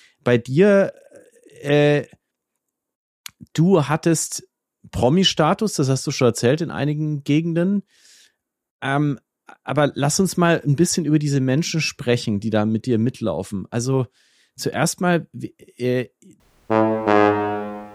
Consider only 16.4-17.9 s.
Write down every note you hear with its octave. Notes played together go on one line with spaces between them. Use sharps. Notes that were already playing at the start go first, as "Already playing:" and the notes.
A2
G#2